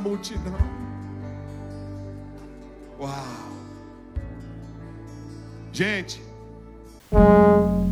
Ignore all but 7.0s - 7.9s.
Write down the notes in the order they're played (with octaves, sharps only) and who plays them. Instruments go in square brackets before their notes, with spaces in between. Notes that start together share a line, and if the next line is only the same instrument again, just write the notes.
[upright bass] F1 F#3 [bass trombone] G#3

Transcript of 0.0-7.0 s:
multidão. Uau! Gente,